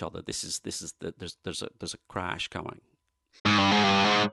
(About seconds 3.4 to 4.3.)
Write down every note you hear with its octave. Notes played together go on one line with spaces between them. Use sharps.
G#2
G2
G#2
G2
G#2